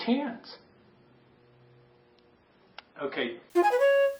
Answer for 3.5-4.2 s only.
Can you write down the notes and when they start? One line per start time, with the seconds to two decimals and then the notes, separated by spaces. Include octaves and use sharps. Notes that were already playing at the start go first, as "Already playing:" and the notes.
3.55 F4
3.63 G#5
3.72 B4
3.80 C#5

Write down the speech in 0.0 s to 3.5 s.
chance. Okay,